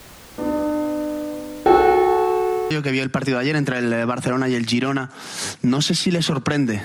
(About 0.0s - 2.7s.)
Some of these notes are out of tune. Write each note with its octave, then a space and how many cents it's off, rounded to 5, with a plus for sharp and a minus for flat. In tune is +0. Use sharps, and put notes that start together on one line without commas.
B3 +30 D4 +40
F#4 -10 A4 -20 G5 +30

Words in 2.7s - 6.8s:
yo que vio el partido de ayer entre el Barcelona y el Girona. No sé si le sorprende.